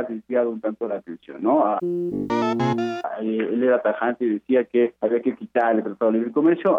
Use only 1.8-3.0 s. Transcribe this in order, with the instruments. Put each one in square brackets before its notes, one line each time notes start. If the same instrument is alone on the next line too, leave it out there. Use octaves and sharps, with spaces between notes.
[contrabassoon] F3
G1
[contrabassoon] A#2 [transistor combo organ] D4 A#4
[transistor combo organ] A4 E5
C3 G#4
F4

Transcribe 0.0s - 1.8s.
desviado un tanto la atención, ¿no?